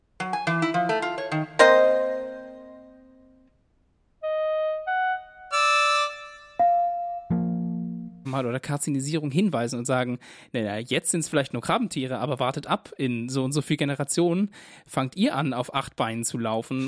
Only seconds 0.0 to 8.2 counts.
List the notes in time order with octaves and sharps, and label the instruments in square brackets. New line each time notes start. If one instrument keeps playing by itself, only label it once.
[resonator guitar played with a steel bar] F#3
G#5
E3
E4
F3
A3
F4
C#5
D#3
[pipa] A#3 C4 C5 D#5
[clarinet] D#5
F#5
[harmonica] D5 E6
[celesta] F5
[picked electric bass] F3 A#3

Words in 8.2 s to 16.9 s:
mal, oder Karzinisierung hinweisen und sagen, naja, jetzt sind es vielleicht nur Krabbentiere, aber wartet ab, in so und so viel Generationen. Fangt ihr an, auf acht Beinen zu laufen